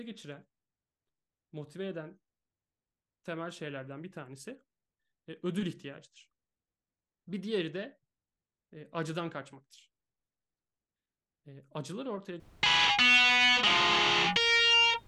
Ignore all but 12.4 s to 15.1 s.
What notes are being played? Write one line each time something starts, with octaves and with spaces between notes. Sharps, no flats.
G#4 B4
B3
F3 G#3
A#4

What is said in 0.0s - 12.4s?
geçiren, motive eden temel şeylerden bir tanesi e, ödül ihtiyacıdır. Bir diğeri de e, acıdan kaçmaktır. E, acıları ortaya